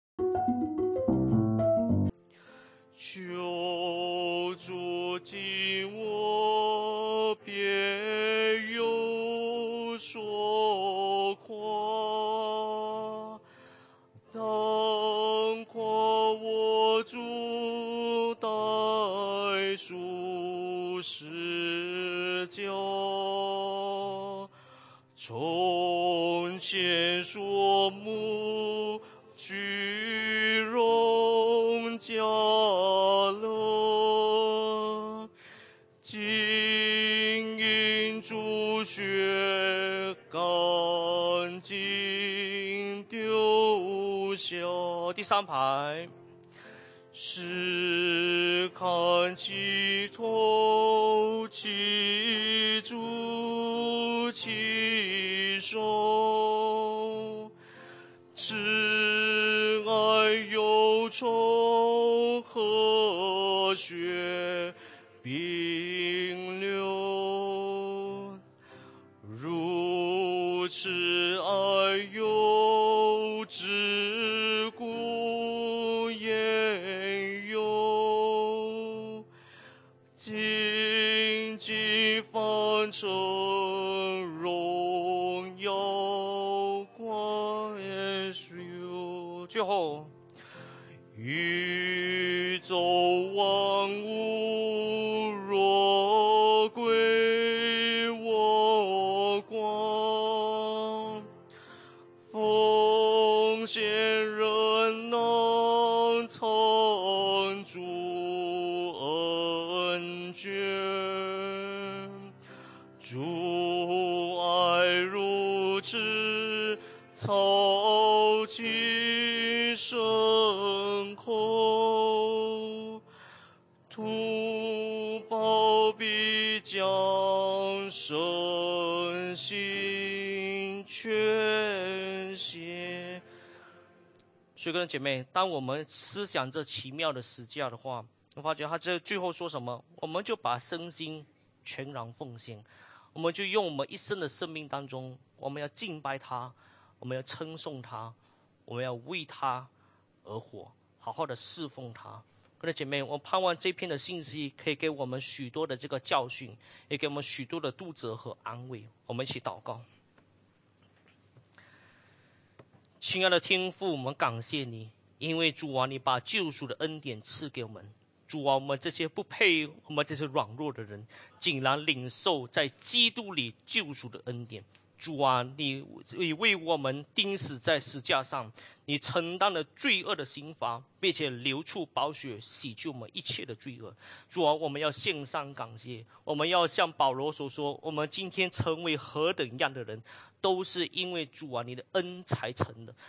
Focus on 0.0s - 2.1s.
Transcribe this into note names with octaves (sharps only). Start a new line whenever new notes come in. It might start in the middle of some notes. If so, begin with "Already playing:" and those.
F#4
F#5
B3
D#4
F#4
C5
C2
A2
E5
A#3
G1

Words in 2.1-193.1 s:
求主敬我，别有所夸，数十教，从前说母居荣家乐，金银珠血干净丢下。第三排。是看其头，其足，其手，慈爱忧愁和血所以，各位姐妹，当我们思想这奇妙的实价的话，我发觉他这最后说什么？我们就把身心全然奉献，我们就用我们一生的生命当中，我们要敬拜他，我们要称颂他，我们要为他而活，好好的侍奉他。各位姐妹，我盼望这篇的信息可以给我们许多的这个教训，也给我们许多的督责和安慰。我们一起祷告。亲爱的天父，我们感谢你，因为主啊，你把救赎的恩典赐给我们。主啊，我们这些不配，我们这些软弱的人，竟然领受在基督里救赎的恩典。主啊，你你为我们钉死在石架上，你承担了罪恶的刑罚，并且流出宝血，洗去我们一切的罪恶。主啊，我们要献上感谢，我们要像保罗所说，我们今天成为何等样的人，都是因为主啊，你的恩才成的。